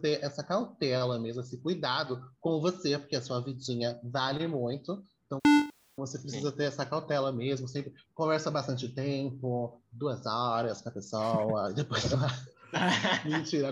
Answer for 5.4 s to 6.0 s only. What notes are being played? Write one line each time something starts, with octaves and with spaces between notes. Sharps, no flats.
D4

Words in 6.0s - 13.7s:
você precisa ter essa cautela mesmo, sempre conversa bastante tempo, duas horas com a pessoa, depois Mentira,